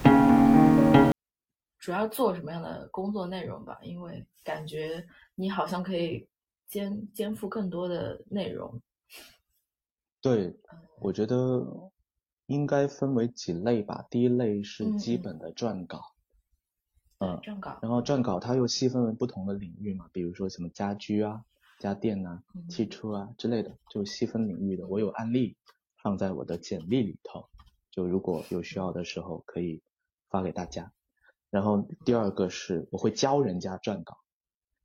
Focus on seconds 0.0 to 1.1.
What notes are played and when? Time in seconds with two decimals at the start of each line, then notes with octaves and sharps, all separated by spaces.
0.04 D#2 C#3
0.29 D#2
0.54 D#3
0.78 C#4
0.94 C#3